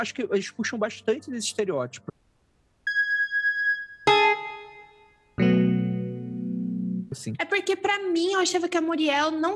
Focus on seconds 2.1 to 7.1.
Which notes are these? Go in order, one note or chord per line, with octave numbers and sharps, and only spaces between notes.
G#6
G#4 A5
B2 F#3 A3 B3